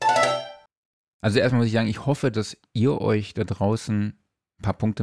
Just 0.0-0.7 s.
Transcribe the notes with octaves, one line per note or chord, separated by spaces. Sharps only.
A5
F#5
E5
G5